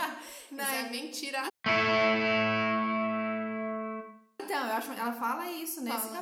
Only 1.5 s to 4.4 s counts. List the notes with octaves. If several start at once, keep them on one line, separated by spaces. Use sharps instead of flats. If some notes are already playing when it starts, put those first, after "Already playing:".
A3 E4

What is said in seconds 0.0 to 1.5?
não é é- mentira.